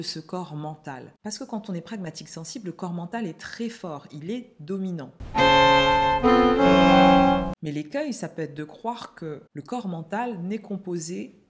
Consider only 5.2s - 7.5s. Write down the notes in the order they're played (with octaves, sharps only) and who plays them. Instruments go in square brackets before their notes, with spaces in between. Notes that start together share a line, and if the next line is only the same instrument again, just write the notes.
[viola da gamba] C#3 C5 [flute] A5
[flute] A5
[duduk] B3 [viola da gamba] C4 F4 [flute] A4
[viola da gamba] E3 F#3 C5 [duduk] C#4
[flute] G5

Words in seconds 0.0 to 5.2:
ce corps mental. Parce que quand on est pragmatique sensible, le corps mental est très fort, il est dominant.